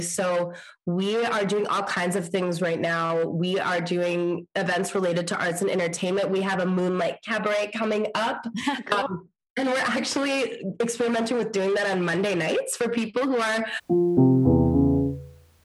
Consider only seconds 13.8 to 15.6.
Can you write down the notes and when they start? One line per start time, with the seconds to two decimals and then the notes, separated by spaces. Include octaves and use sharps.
13.89 F3
14.17 C3
14.45 E2
14.73 C#3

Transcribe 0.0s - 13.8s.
So we are doing all kinds of things right now. We are doing events related to arts and entertainment. We have a Moonlight Cabaret coming up. cool. um, and we're actually experimenting with doing that on Monday nights for people who are